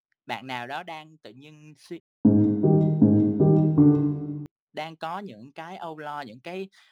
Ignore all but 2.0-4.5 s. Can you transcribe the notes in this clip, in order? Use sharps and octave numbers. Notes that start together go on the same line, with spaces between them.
G#2
D#3 G3
G#2
D#3 G3
D3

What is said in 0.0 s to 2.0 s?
bạn nào đó đang tự nhiên